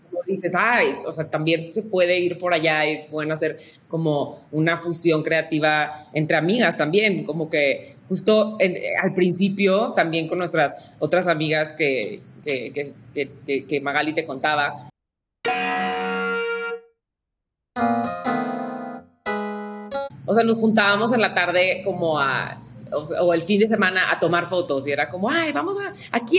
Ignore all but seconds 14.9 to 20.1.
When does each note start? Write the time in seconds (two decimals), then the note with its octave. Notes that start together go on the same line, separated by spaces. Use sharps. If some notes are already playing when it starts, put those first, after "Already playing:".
15.46 A#4 F#5
17.76 A#2 A#3 B3
18.04 F3 D#5
18.25 D#3 F3 A3 B3 C4 E4
19.26 G#3 B4 E5
19.92 C#4 C#5